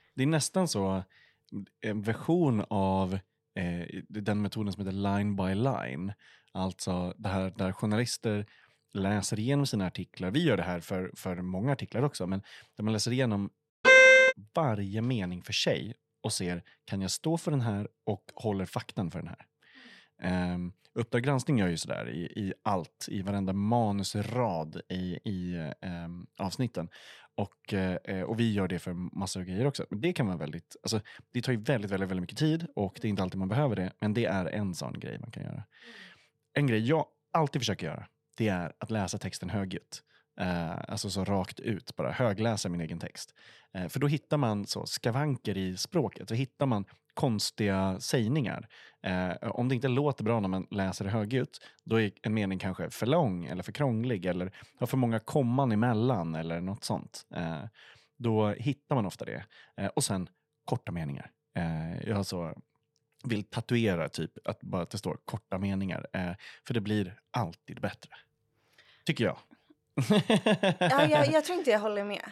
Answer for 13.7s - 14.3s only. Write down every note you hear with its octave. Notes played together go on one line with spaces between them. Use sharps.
C5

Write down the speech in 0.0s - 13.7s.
Det är nästan så en version av eh, den metoden som heter line by line. Alltså det här där journalister läser igenom sina artiklar. Vi gör det här för, för många artiklar också, men där man läser igenom